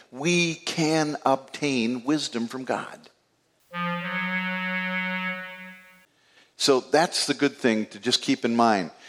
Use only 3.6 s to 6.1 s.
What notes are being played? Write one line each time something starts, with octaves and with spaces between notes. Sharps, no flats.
F3
F#3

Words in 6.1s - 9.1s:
So that's the good thing to just keep in mind.